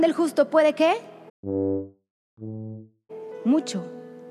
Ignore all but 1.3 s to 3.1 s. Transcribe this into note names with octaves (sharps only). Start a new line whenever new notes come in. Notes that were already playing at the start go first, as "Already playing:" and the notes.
G2
A2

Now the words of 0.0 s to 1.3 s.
del justo puede qué?